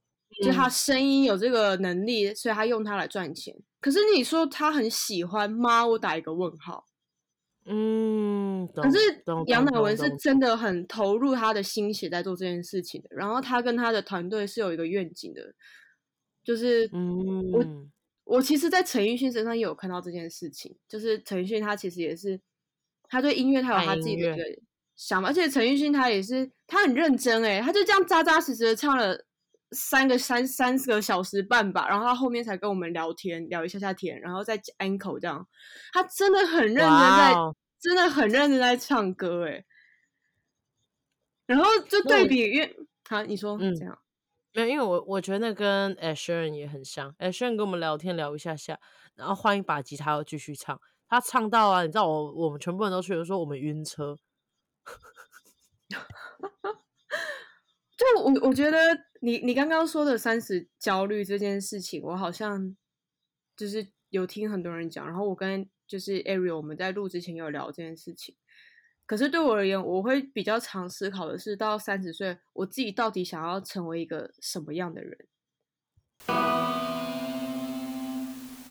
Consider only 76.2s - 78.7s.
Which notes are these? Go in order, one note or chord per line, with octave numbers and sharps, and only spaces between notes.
E2 B3 C4 E5 D6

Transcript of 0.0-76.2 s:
就她声音有这个能力，所以她用它来赚钱。可是你说她很喜欢吗？我打一个问号。嗯，可是杨乃文是真的很投入他的心血在做这件事情的，然后他跟他的团队是有一个愿景的，就是嗯，我我其实，在陈奕迅身上也有看到这件事情，就是陈奕迅他其实也是他对音乐他有他自己的一个想法，而且陈奕迅他也是他很认真诶，他就这样扎扎实实的唱了三个三三四个小时半吧，然后他后面才跟我们聊天聊一下下天，然后再安口这样，他真的很认真在。Wow. 真的很认真在唱歌哎，然后就对比，因为他你说嗯这样，没有，因为我我觉得那跟 Ed Sheeran 也很像，Ed Sheeran 跟我们聊天聊一下下，然后换一把吉他又继续唱，他唱到啊，你知道我我们全部人都觉得说我们晕车，就我我觉得你你刚刚说的三十焦虑这件事情，我好像就是有听很多人讲，然后我跟。就是 Ariel，我们在录之前有聊这件事情。可是对我而言，我会比较常思考的是，到三十岁，我自己到底想要成为一个什么样的人？